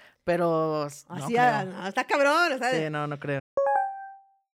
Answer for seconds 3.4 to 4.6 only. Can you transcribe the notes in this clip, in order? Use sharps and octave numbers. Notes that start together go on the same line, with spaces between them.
C#5
G#5
G5